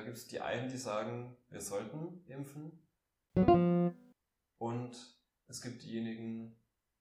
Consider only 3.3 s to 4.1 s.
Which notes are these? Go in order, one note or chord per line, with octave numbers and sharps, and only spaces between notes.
F#3
B3
F4
F3